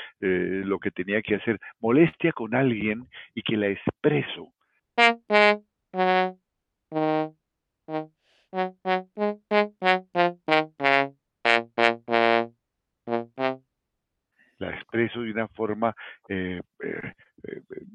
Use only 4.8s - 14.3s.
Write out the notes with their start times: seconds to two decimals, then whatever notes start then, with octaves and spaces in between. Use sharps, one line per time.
4.98 A#3
5.31 G#3
5.95 F#3
6.93 D#3
7.89 D#3
8.54 F#3
8.86 F#3
9.19 G#3
9.51 G#3
9.83 F#3
10.16 F3
10.49 D#3
10.81 C#3
11.45 A#2
11.78 A#2
12.09 A#2
13.08 A#2
13.39 C3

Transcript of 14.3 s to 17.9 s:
la expreso de una forma eh, eh,